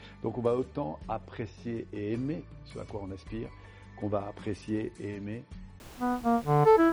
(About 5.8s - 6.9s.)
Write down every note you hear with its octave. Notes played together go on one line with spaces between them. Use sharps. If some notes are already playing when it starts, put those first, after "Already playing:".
B3
A#3
D3
A4
E4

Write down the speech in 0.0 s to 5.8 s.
Donc on va autant apprécier et aimer ce à quoi on aspire qu'on va apprécier et aimer